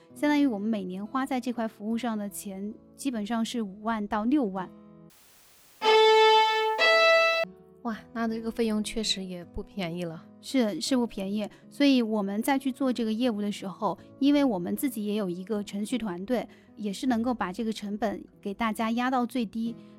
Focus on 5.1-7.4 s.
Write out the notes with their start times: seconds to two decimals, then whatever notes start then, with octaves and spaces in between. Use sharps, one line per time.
5.83 A4
6.77 E5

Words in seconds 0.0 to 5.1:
相当于我们每年花在这块服务上的钱，基本上是五万到六万。